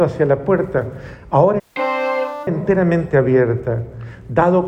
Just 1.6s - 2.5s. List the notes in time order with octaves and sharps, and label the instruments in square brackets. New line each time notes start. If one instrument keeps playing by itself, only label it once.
[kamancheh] C4 [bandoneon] D4 [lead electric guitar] C5